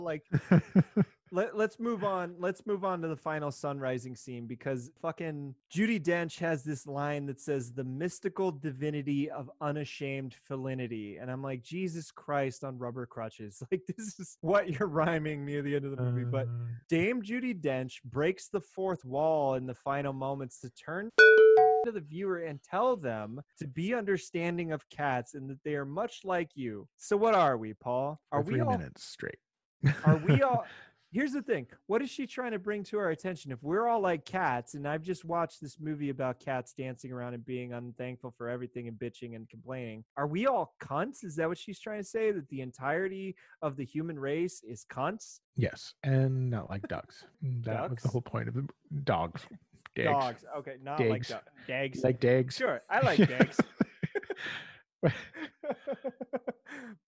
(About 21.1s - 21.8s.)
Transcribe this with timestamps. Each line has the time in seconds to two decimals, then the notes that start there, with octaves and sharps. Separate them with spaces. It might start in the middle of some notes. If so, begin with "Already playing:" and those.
21.18 A4 F#6
21.38 A4
21.57 F#5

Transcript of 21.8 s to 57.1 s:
to the viewer and tell them to be understanding of cats and that they are much like you. So what are we, Paul? Are we all minutes straight. are we all Here's the thing. What is she trying to bring to our attention? If we're all like cats, and I've just watched this movie about cats dancing around and being unthankful for everything and bitching and complaining, are we all cunts? Is that what she's trying to say? That the entirety of the human race is cunts? Yes, and not like dogs. Mm, that was the whole point of the dogs. Dags. Dogs. Okay, not like Dags. dogs. Dags. Like dags? Sure, I like dags.